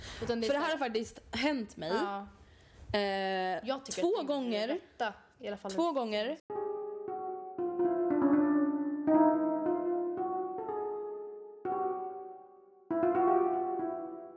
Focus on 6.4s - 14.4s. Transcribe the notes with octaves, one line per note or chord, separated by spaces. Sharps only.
G#4
G4
F#4
F4
F4
E4
D4
C#4
D4
D#4
E4
F4
F#4
A4
G#4
F#4
G4
E4
F4
F#4
G4
F#4
E4